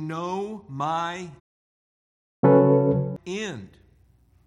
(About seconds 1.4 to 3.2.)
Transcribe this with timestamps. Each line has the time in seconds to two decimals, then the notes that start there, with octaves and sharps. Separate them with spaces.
2.43 C#3 F#3 C#4 A4 B4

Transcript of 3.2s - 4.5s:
end.